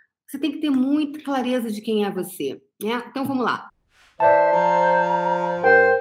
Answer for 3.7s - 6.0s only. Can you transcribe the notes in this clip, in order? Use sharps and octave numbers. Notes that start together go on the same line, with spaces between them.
E3 C5 D5 E5 A5
F3 A#5
G2 A#4 C5 G5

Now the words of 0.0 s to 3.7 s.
Você tem que ter muita clareza de quem é você. Né? Então vamos lá.